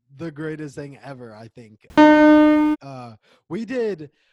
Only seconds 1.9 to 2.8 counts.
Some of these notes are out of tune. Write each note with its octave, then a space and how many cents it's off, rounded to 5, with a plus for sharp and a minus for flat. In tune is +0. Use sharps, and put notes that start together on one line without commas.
D#4 -45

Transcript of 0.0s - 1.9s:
the greatest thing ever, I think.